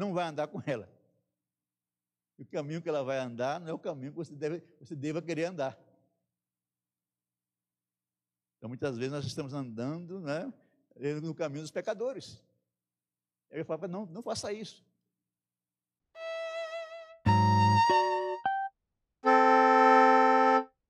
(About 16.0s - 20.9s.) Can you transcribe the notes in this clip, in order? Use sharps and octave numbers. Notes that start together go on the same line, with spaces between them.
E5
G#2 F#3 A#5
F#4 D5
G5
C4 A4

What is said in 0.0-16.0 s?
não vai andar com ela. o caminho que ela vai andar não é o caminho que você, deve, você deva querer andar. Então, muitas vezes nós estamos andando né, no caminho dos pecadores. Ele fala, não, não faça isso.